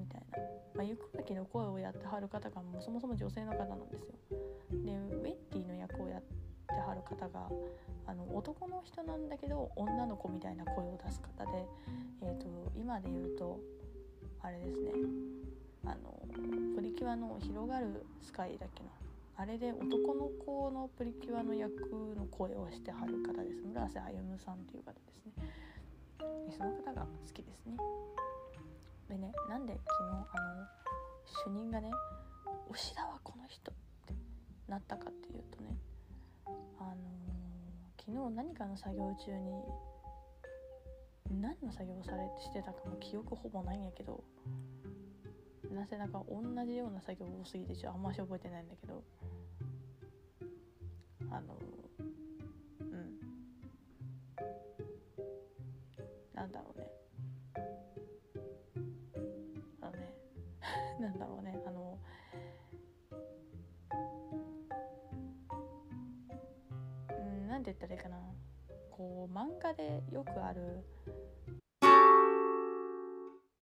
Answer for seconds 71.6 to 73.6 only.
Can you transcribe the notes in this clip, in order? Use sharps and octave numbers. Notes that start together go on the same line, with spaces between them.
C#4 F#4 G4 A4